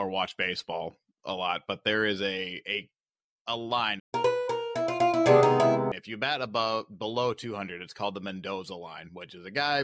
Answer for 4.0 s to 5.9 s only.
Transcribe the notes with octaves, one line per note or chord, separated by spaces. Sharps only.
A#4
B4
A#4
E4
F4
F4
E4
C3 D#3 G#3 B3 D4
D#4
E4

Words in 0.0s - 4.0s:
or watch baseball a lot, but there is a a a line.